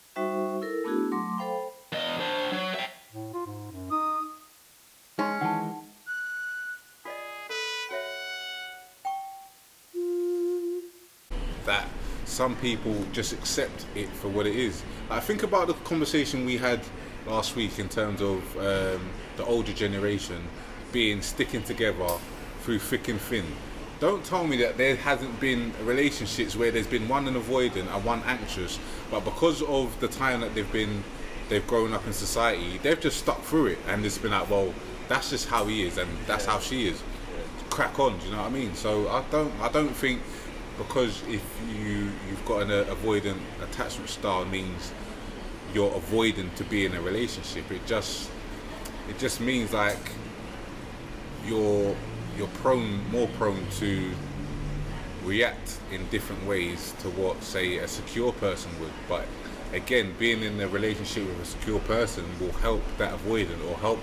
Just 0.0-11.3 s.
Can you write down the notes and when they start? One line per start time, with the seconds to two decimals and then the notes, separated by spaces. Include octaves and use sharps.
0.16 G3 D#4 F#4 C5 E5 C#6
0.62 E4 A4 A#4
0.84 A3 B3 D4 E4 F#4 G#4
1.11 F#3 A3 C6 D6
1.37 A4 C5 F5 G5 B5
1.92 E2 D#5
2.20 D4 C5
2.52 F#3
2.74 E5 G5
3.12 A2
3.33 F4
3.46 G#2
3.72 F#2
3.91 D#4 D#6
5.19 G#3 C#4 D#4 C6
5.41 D#3 E3 G#3 F#5 A5
6.07 F#6
7.05 F4 G#4 D5 D#5
7.50 A4 B4
7.91 F#4 C#5 E5 F#5
9.05 G5 C#6
9.95 F4